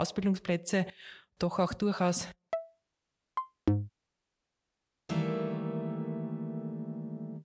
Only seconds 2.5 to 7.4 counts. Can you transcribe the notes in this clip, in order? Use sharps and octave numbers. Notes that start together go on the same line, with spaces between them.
E5
C6
G#2
D#3 E3 G3 A3 A#3 A4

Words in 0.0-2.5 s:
Ausbildungsplätze doch auch durchaus